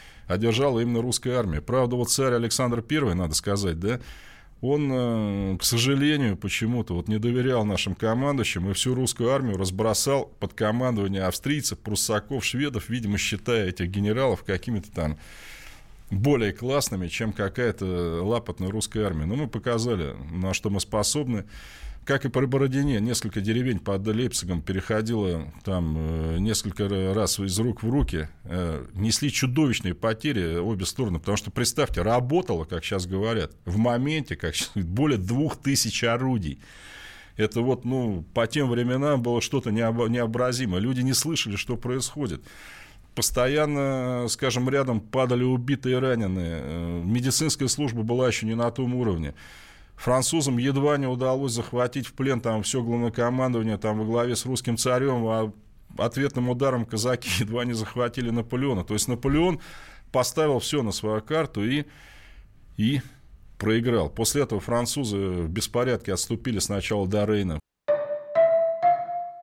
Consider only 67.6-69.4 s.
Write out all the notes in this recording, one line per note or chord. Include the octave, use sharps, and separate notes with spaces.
D5
E5
F5